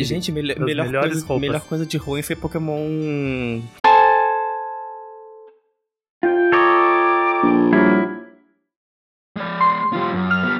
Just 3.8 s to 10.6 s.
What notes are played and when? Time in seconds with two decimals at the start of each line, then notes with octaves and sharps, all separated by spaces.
3.84 A4 C5 G#5 A5
6.23 F2 C3 F4 G5
6.52 A4 C#5 D#5 G5 A#5 D6
7.42 A#1
7.73 F#3 G3 A#3 E4
9.36 G#3 D5
9.61 C6
9.93 G3 F4
10.12 F#2
10.31 F6
10.43 G3 B3